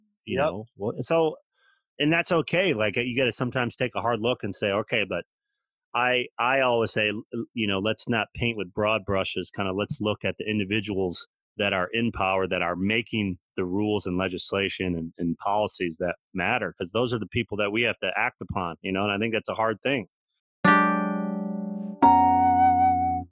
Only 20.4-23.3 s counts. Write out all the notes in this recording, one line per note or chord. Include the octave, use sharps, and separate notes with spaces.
F#3 G#3 D4 G4
F2 B3 C#4 F#5 A#5